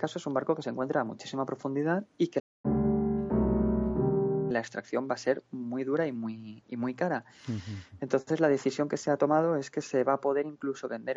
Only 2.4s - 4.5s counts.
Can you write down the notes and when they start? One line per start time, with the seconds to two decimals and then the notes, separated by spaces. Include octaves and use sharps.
2.64 D2 D3 G3
3.30 C2 B2 F#3 A3
3.95 C3 D#3 G3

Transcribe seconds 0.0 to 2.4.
caso es un barco que se encuentra a muchísima profundidad y que